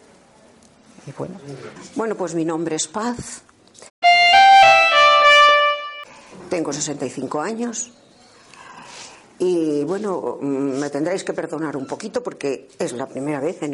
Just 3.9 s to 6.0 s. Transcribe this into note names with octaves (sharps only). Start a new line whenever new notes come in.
F5
G5
E5
D5
D5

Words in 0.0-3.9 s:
Y bueno. bueno, pues mi nombre es Paz.